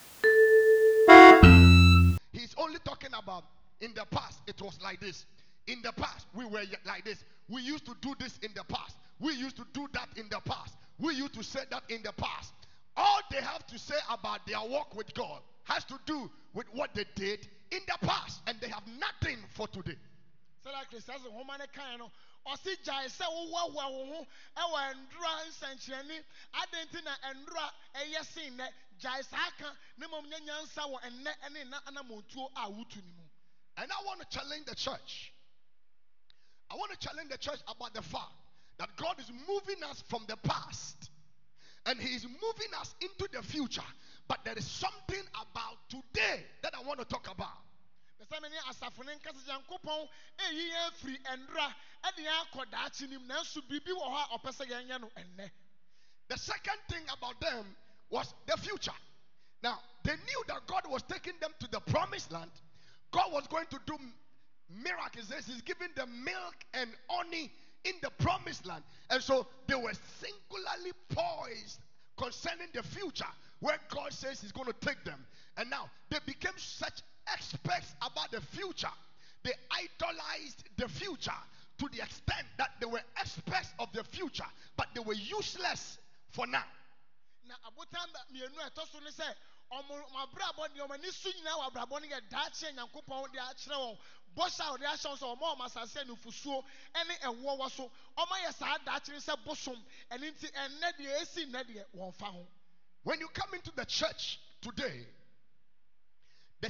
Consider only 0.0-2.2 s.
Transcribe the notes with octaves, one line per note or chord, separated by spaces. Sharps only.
A4
E4 F#4 F5
F2 E6